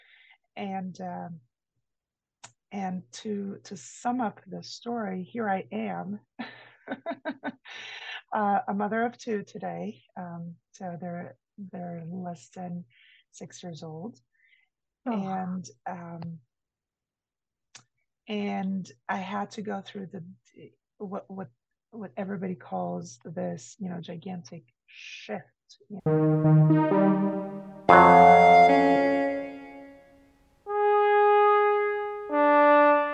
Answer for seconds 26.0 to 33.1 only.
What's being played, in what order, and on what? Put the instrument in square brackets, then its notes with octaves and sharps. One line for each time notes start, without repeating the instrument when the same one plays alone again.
[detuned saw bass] D#3
D#3
D#4
G3
[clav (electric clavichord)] F2 F#3 [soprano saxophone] F5
[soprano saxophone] C#4
[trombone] G#4
D4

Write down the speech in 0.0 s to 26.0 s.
And um, and to to sum up the story, here I am, uh, a mother of two today. Um, so they're they're less than six years old, oh. and um, and I had to go through the what what what everybody calls this you know gigantic shift you